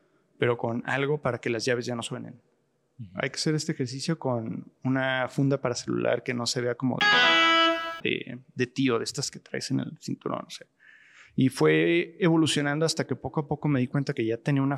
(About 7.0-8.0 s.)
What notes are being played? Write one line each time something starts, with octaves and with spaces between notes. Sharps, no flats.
G#4
B3
E4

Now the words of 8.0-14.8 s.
de, de tío, de estas que traes en el cinturón, no sé. Y fue evolucionando hasta que poco a poco me di cuenta que ya tenía una